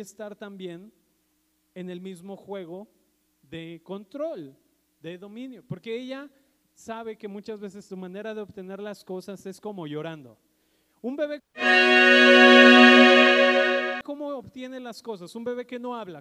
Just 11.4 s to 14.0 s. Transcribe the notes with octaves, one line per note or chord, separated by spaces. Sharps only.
B3 F#4 C#5 D#5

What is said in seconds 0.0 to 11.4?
a estar también en el mismo juego de control, de dominio, porque ella sabe que muchas veces tu manera de obtener las cosas es como llorando. Un bebé,